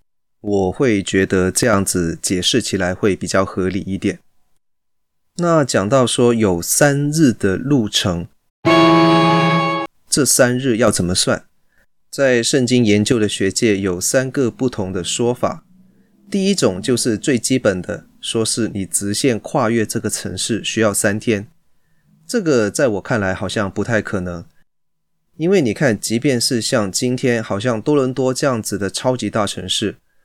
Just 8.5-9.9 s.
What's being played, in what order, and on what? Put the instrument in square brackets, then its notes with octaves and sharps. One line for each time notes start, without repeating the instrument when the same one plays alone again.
[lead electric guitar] E3 F3 [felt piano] E4 F4 [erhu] G#4 [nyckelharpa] C#5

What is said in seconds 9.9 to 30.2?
这三日要怎么算？在圣经研究的学界有三个不同的说法。第一种就是最基本的，说是你直线跨越这个城市需要三天。这个在我看来好像不太可能，因为你看，即便是像今天好像多伦多这样子的超级大城市，